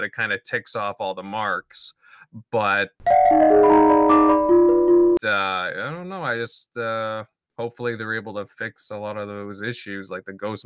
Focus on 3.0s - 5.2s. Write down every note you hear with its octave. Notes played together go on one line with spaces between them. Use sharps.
F5
D5 F#5
F5
D#4
D#5
G#4
B5
D#4 A#5
D5 B5
D#4 D6
D5 B5
F4
B4
F4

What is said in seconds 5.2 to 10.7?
uh, I don't know. I just, uh, hopefully they're able to fix a lot of those issues like the ghost